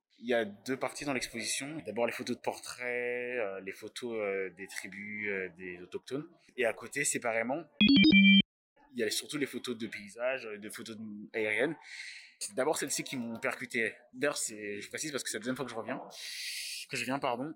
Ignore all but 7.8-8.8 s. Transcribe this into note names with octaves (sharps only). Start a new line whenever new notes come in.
G#3
C#4
G3
D#4
G3